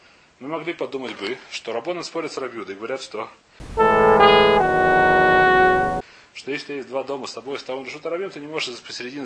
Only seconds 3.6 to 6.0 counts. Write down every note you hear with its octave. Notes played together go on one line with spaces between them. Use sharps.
A2 E3 G#3 A4
G#4
E2 D#3 F#3 F#4
E2 C#3 F#3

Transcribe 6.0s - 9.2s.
что если есть два дома с тобой, с тобой решута рабим, ты не можешь посередине